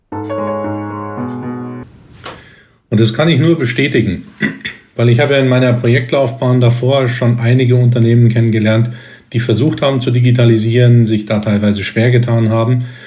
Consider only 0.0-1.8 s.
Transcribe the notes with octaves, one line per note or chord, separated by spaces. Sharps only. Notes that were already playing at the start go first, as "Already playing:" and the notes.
G#2 A4
C#5
G#3
C#5
G#2
G#3
B2
B2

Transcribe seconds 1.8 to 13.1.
Und das kann ich nur bestätigen, weil ich habe ja in meiner Projektlaufbahn davor schon einige Unternehmen kennengelernt, die versucht haben zu digitalisieren, sich da teilweise schwer getan haben.